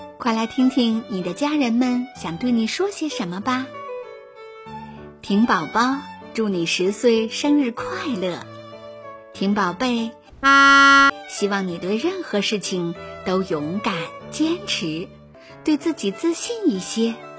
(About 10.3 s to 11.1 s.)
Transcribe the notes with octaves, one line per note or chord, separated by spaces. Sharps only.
C#4